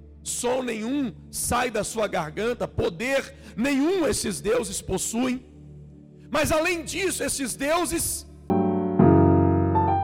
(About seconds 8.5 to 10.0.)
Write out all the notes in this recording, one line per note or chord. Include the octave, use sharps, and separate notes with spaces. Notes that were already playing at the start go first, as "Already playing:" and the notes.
Already playing: G2 F#3 A3 G5
F#2 C#3 E3
A5
G5